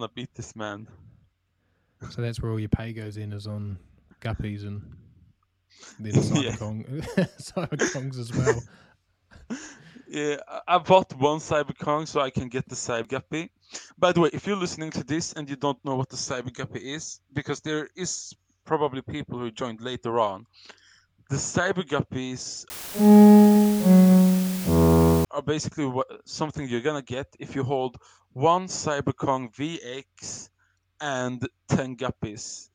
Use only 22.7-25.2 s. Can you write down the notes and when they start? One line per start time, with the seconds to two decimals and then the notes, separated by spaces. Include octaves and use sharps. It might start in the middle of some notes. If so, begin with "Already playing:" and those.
22.98 G#3
23.82 F#3
24.67 E2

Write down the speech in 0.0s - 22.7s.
to beat this man." So that's where all your pay goes in is on guppies and cyberkong cyberkongs as well. Yeah, I- I bought one Cyberkong so I can get the Cyberguppy. By the way, if you're listening to this and you don't know what the Cyberguppy is, because there is probably people who joined later on, the Cyberguppies